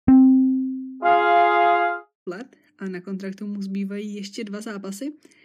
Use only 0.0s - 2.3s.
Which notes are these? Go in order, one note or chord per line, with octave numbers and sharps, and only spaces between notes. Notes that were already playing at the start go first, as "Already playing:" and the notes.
C4
F4 G#4 F5